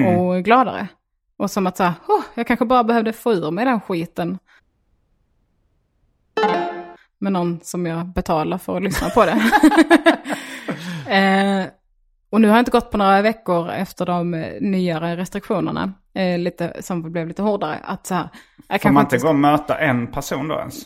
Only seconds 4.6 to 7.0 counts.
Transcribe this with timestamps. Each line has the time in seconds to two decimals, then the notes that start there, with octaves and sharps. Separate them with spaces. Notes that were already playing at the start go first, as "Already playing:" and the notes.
6.37 A4
6.43 G#3
6.48 F3
6.54 F4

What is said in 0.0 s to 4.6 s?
och gladare. Och som att så här, "Åh, jag kanske bara behövde få ur mig den skiten